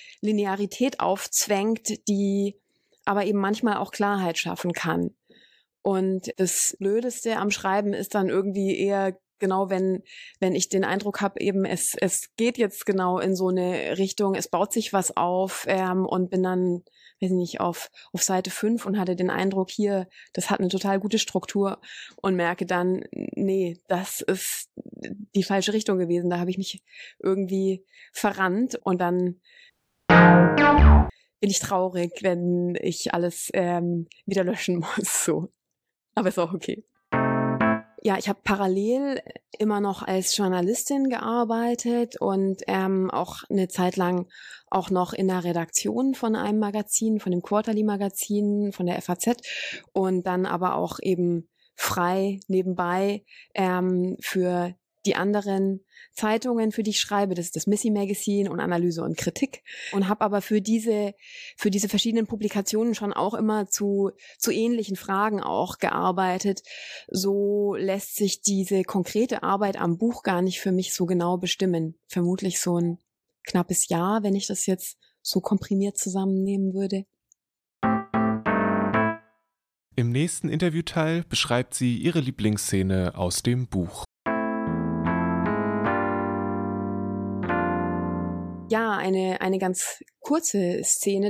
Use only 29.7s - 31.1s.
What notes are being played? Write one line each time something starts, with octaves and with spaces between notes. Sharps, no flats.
G#2 D#3 F3 G#3
D4
D2